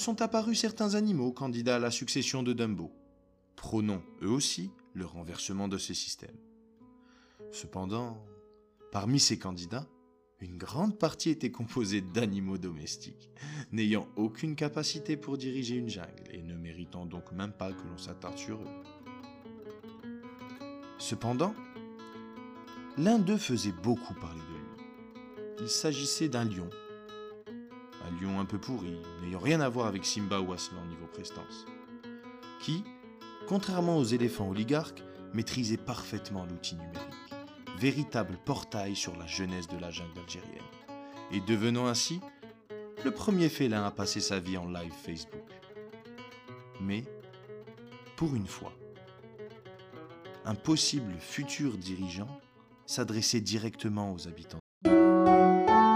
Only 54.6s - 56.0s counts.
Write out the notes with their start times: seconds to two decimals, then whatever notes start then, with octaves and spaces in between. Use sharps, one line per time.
54.84 F#3 E4
55.26 F#4
55.67 A3 A4